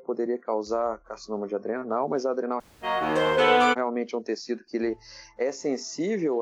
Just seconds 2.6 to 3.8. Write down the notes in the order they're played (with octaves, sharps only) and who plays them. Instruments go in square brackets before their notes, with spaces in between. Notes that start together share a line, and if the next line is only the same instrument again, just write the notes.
[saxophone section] F#3 A#3 D#5
D#2
[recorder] C5
[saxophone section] B3 [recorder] A4
[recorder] D6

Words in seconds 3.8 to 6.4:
realmente é um tecido que ele é sensível